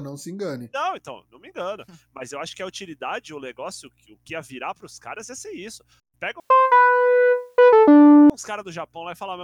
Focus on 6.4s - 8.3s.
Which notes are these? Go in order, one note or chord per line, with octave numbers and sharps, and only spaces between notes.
C5
B4
B4
A4
D4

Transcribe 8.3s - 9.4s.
uns caras do Japão lá e fala, meu